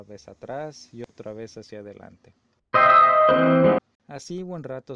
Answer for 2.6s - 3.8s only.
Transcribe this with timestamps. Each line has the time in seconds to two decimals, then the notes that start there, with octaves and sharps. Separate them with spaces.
2.74 C5 D#5 E5 G5 C6
2.86 E5 D#6 E6
3.01 D#5
3.29 E3 C4 B4 C5
3.64 G3 G#3 B3 D#4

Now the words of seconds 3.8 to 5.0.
Así buen rato